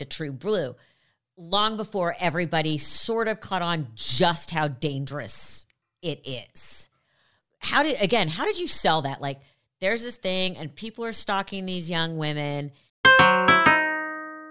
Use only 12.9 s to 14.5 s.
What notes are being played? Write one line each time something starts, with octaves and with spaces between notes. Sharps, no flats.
C5
F#3
E4
D#4